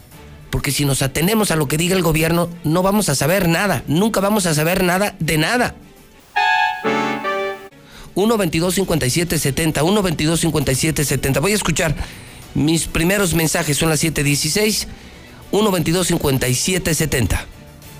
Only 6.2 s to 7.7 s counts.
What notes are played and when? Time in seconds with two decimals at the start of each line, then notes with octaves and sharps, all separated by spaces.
6.35 F#5 G#5 A5
6.83 C#3 F#3 A3 D4 G4 A4
7.23 G4 D5